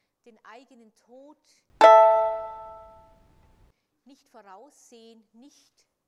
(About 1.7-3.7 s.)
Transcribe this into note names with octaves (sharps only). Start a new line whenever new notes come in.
A4 E5